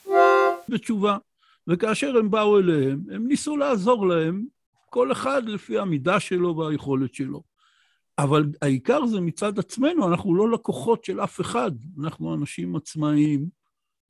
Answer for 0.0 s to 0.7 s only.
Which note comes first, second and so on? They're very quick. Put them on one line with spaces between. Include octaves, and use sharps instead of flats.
G4 F4 F5 C5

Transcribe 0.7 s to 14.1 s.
בתשובה. וכאשר הם באו אליהם, הם ניסו לעזור להם כל אחד לפי המידה שלו והיכולת שלו. אבל העיקר זה מצד עצמנו, אנחנו לא לקוחות של אף אחד, אנחנו אנשים עצמאיים